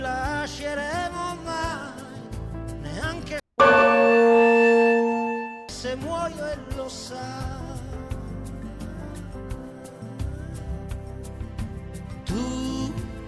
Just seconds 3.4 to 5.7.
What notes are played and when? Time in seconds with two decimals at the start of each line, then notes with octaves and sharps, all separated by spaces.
3.60 A#3 C#5 A5 D6 F#6